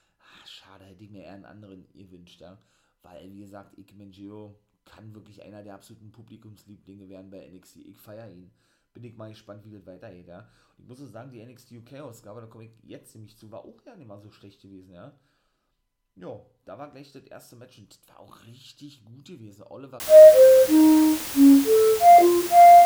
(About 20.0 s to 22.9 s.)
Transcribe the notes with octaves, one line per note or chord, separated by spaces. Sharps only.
D#5
C5
D#4
C#4
A4
F5
F4
F5